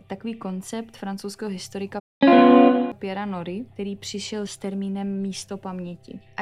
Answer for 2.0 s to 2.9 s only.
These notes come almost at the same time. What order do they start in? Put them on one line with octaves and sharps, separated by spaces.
C#4 F4 B3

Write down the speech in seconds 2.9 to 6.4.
Pierre Nori, který přišel s termínem místo paměti. A